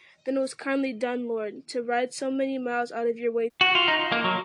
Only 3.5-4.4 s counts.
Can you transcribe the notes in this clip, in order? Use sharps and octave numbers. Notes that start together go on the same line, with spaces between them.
F#4
F4
D#4
A#3
F#3